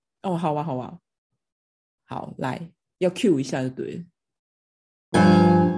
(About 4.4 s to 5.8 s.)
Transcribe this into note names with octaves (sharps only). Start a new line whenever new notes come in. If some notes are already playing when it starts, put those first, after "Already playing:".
G2 F3 G#5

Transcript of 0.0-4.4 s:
哦，好啊，好啊，好，来，要 Q 一下就对。